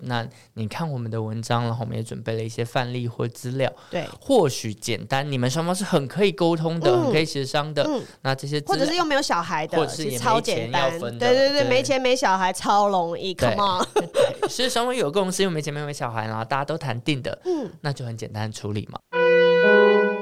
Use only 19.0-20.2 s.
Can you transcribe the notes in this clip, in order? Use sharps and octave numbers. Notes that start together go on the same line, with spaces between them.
F3 B4
G3 G#3